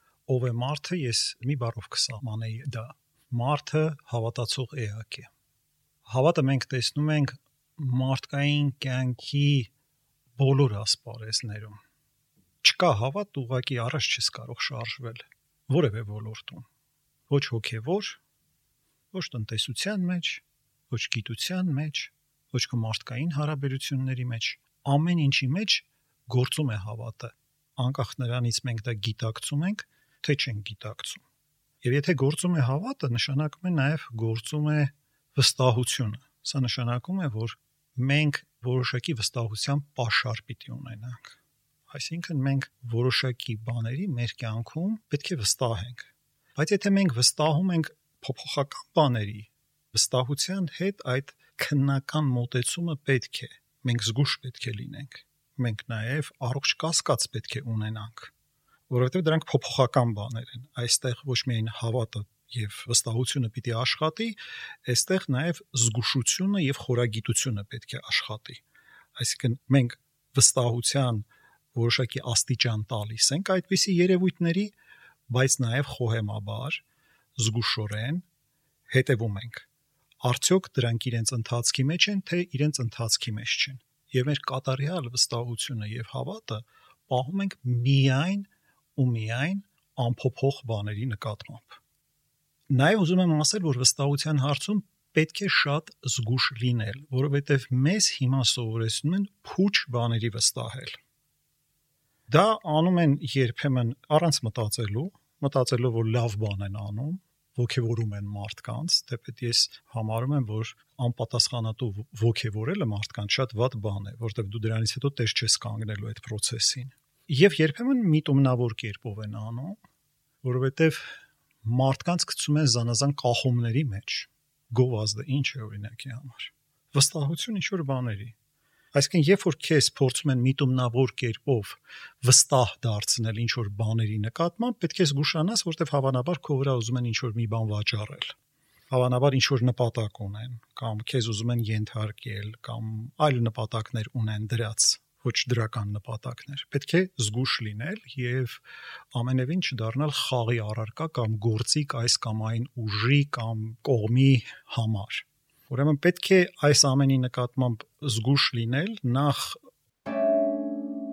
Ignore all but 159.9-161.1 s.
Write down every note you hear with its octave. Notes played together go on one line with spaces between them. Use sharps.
G3 A3 C#4 D4 D5 E5